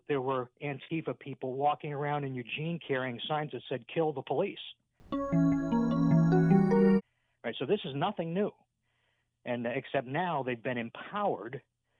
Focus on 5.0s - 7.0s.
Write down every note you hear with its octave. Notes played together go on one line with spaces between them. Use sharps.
C#4
E3
E3
A#3
C#4
E3
F#4
G3
A#4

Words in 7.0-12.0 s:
Right. So this is nothing new, and except now they've been empowered,